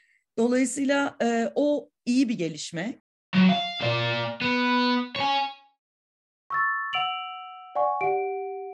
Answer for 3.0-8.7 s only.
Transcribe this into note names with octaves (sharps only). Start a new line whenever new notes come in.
F#3
F5
A#3 D5
B3
C#5 G#5
C#6 E6 A6
F#5 E6 D7 F7 F#7
D5 F#5 G#5 C#6
G4 F#5 D7